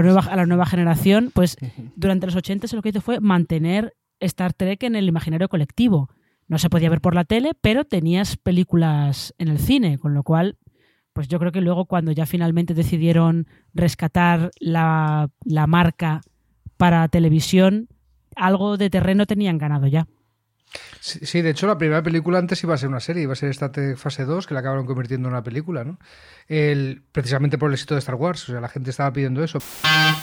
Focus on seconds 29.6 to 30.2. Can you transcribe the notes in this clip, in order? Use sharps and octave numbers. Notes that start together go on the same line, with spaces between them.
D#3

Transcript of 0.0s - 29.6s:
nueva, a la nueva generación. Pues durante los 80 lo que hizo fue mantener Star Trek en el imaginario colectivo. No se podía ver por la tele, pero tenías películas en el cine, con lo cual, pues yo creo que luego cuando ya finalmente decidieron rescatar la, la marca para televisión, algo de terreno tenían ganado ya. Sí, de hecho la primera película antes iba a ser una serie, iba a ser Trek Fase 2, que la acabaron convirtiendo en una película, ¿no? El, precisamente por el éxito de Star Wars, o sea, la gente estaba pidiendo eso,